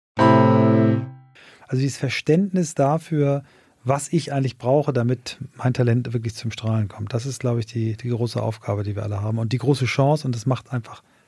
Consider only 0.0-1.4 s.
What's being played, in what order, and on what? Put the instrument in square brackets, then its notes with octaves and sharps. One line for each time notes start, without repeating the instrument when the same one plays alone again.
[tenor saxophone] A2 [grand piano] C3 E4 B5